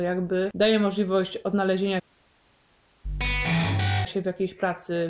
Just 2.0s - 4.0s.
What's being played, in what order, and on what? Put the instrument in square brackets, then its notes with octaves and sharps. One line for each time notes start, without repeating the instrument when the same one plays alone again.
[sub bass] G1
[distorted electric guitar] B3
[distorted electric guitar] A2 C#3 [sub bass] E3
[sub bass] G2
[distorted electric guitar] G4 F#5